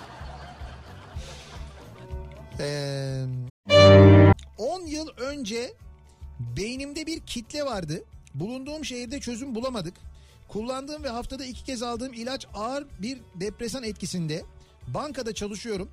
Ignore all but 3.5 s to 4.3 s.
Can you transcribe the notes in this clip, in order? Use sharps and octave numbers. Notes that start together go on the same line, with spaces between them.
G2 D#3 G3 D5